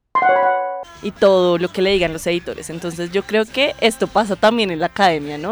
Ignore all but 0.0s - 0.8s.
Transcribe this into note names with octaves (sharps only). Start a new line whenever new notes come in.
C6
F#5
C#5
B5
F#5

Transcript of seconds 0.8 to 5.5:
y todo lo que le digan los editores. Entonces yo creo que esto pasa también en la academia, ¿no?